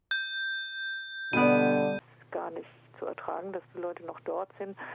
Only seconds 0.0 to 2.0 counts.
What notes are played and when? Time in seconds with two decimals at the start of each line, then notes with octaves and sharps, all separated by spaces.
0.11 G6
1.33 B2 D3 G3 B3 D5 D#7